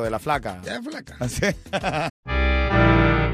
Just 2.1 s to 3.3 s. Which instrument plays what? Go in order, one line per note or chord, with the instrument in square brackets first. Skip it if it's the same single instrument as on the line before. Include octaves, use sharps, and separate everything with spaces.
[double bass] C2 [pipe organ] G3 G#4 D5
[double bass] A#1 [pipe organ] D3 D#3 D4 [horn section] G3 E4